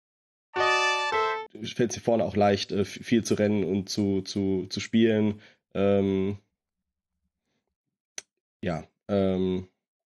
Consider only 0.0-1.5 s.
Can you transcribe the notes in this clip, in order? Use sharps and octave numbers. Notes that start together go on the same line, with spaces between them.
F#4 D5 D#5 A5
A4 C5 E5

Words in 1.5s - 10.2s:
fällt es vorne auch leicht, äh, viel zu rennen und zu, zu, zu spielen. Ähm, ja, ähm,